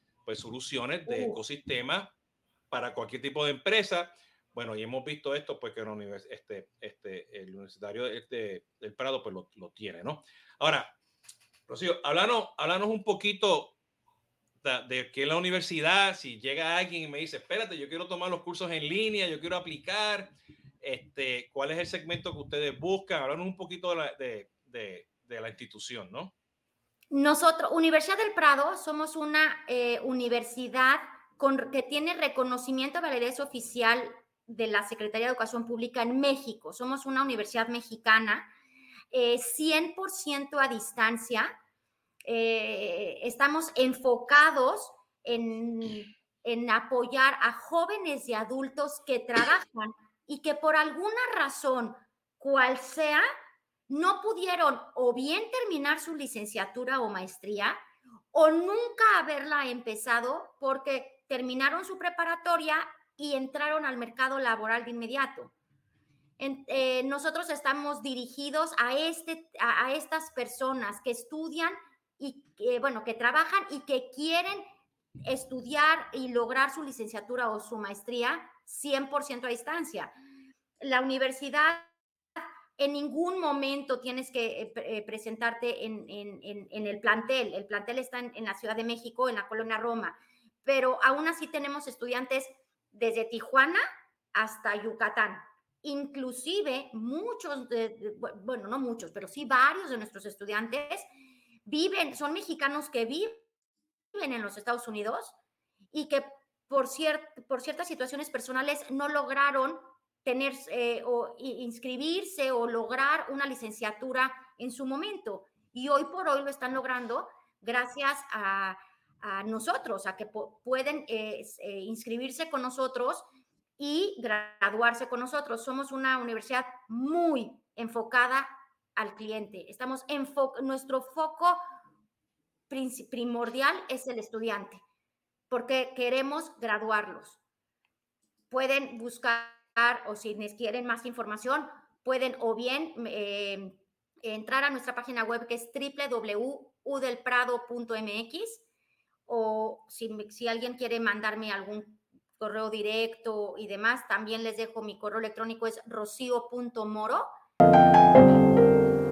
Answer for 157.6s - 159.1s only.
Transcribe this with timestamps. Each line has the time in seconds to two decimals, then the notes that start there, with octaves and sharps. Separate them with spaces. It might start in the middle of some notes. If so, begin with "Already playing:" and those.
Already playing: F2 D3 F3 A#3 D#5 F5
157.73 G5
157.94 G#5
158.15 G1 F2 D3 G3 C4 C5
158.57 A#4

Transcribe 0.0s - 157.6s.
pues soluciones de uh. ecosistema para cualquier tipo de empresa. Bueno, y hemos visto esto, pues que este, este, el Universitario este, del Prado pues lo, lo tiene, ¿no? Ahora, Rocío, háblanos, háblanos un poquito de que la universidad, si llega alguien y me dice, espérate, yo quiero tomar los cursos en línea, yo quiero aplicar, este, ¿cuál es el segmento que ustedes buscan? Háblanos un poquito de la, de, de, la institución, ¿no? Nosotros, Universidad del Prado, somos una eh, universidad con, que tiene reconocimiento de validez oficial de la Secretaría de Educación Pública en México. Somos una universidad mexicana, eh, 100% a distancia eh, estamos enfocados en, en apoyar a jóvenes y adultos que trabajan y que por alguna razón, cual sea, no pudieron o bien terminar su licenciatura o maestría o nunca haberla empezado porque terminaron su preparatoria y entraron al mercado laboral de inmediato. Eh, nosotros estamos dirigidos a, este, a estas personas que estudian y que, bueno, que trabajan y que quieren estudiar y lograr su licenciatura o su maestría 100% a distancia. La universidad en ningún momento tienes que eh, eh, presentarte en, el plantel. El plantel está en, la Ciudad de México, en la colonia Roma, pero aún así tenemos estudiantes desde Tijuana hasta Yucatán. Inclusive muchos, bueno, no muchos, pero sí varios de nuestros estudiantes viven, son mexicanos que viven en los Estados Unidos y que por, por ciertas situaciones personales no lograron tener eh, o inscribirse o lograr una licenciatura en su momento. Y hoy por hoy lo están logrando gracias a, nosotros, a que pueden eh, eh, inscribirse con nosotros y graduarse con nosotros. Somos una universidad muy enfocada al cliente. Estamos en nuestro foco primordial es el estudiante, porque queremos graduarlos. Pueden buscar o si les quieren más información, pueden o bien eh, entrar a nuestra página web que es www.udelprado.mx o si, alguien quiere mandarme algún correo directo y demás, también les dejo mi correo electrónico es rocío.moro